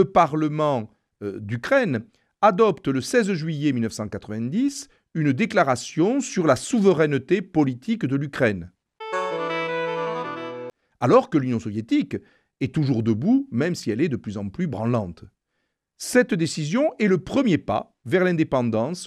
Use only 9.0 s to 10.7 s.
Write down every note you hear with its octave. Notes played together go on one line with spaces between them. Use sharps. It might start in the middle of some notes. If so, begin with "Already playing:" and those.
Already playing: A4
F#3
E3
D4
E4
B4
A4
D4
A3
B3
B2 D4
E4